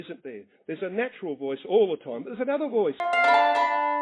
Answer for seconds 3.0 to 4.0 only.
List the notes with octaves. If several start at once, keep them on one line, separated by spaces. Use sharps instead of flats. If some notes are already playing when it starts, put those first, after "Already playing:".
Already playing: F4
F5
D4 B5
A5
D4 B5